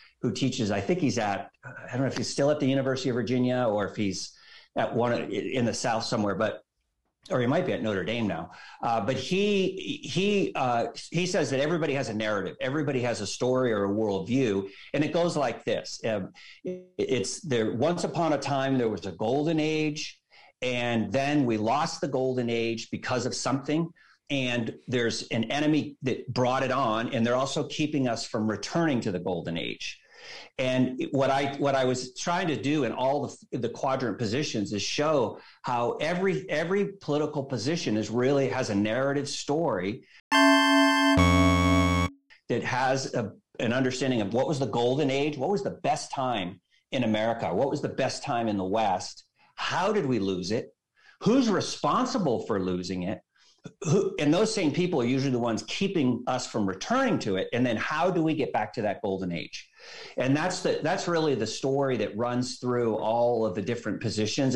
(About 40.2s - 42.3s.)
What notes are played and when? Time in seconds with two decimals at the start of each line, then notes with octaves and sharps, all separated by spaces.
40.32 C#4 E5 A5 C6 G6
41.17 F2 C#6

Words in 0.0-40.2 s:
who teaches. I think he's at I don't know if he's still at the University of Virginia or if he's at one in the South somewhere, but or he might be at Notre Dame now. Uh, but he he uh, he says that everybody has a narrative, everybody has a story or a worldview, and it goes like this: um, it's there. Once upon a time, there was a golden age, and then we lost the golden age because of something. And there's an enemy that brought it on, and they're also keeping us from returning to the golden age. And what I what I was trying to do in all the, the quadrant positions is show how every every political position is really has a narrative story